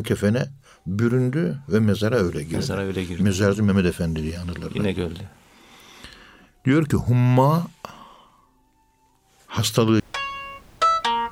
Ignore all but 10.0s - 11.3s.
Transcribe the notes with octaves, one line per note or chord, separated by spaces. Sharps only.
C#5
E5
A#3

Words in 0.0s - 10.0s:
kefene büründü ve mezara öyle girdi. Mezara öyle girdi. Mezarcı Mehmet Efendi diye anılırlar. Diyor ki humma hastalığı